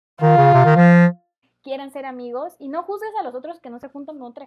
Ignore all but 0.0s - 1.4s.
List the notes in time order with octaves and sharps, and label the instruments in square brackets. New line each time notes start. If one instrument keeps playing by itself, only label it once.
[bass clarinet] D#3 [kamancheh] F4
[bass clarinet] C#3
C3
D#3
F3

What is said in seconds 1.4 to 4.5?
quieran ser amigos y no juzgues a los otros que no se juntan con otra